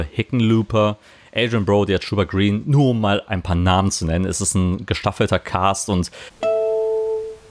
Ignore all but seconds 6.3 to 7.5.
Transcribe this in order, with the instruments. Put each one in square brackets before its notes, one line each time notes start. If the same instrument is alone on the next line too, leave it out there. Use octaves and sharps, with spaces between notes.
[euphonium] A4 [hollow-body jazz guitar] E5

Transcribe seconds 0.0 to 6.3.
Hickenlooper, Adrian Brody als Schubert Green, nur um mal ein paar Namen zu nennen. Es ist ein gestaffelter Cast und